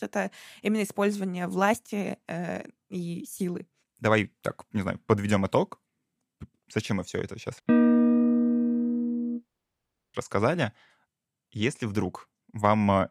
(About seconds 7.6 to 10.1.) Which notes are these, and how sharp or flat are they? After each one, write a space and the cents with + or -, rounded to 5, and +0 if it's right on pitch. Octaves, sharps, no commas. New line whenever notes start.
A#3 +45 D#4 +0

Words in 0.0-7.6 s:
это именно использование власти э, и силы. Давай так, не знаю, подведем итог. Зачем мы все это сейчас